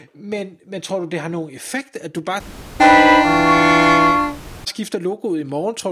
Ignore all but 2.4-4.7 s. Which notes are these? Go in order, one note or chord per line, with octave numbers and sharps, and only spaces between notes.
D4 D#4 B4 C5 G5 B5
E3 F4 C#6